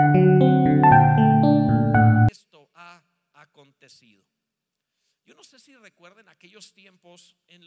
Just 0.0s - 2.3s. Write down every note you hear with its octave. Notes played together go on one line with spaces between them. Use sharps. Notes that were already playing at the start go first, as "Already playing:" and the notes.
Already playing: D3 F#5
F#3
C4
D3
A5
A#2 G5
A3
D4
A#2
A2 F#5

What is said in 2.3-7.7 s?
esto ha acontecido. Yo no sé si recuerden aquellos tiempos en